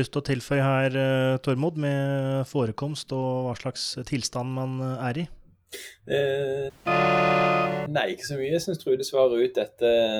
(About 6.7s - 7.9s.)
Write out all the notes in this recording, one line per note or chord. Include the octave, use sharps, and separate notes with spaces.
D3 F#3 F4 D#5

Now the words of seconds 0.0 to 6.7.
lyst til å tilføye her, eh, Tormod, med forekomst og hva slags tilstand man eh, er i? Eh,